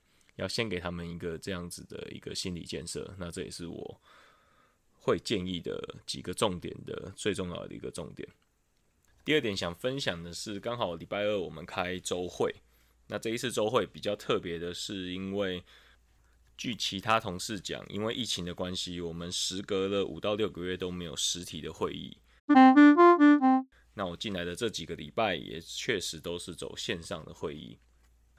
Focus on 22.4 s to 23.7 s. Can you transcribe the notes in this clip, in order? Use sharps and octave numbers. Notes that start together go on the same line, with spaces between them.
D4
C4
D4
F4
D4
C4